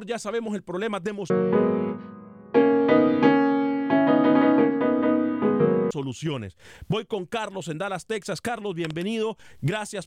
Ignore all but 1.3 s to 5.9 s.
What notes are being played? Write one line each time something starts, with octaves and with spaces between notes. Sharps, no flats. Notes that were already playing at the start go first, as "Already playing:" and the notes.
Already playing: F#3 A#3
G#3 B3
A#3 C#4
B3 D#4
A#3 C#4
C#4 E4
B3 D#4
B3 D#4
C#4
B3 D#4
A#3 C#4
B3 D#4
B3 D#4
G#3 B3
F#3 A#3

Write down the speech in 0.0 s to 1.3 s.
ya sabemos el problema, demos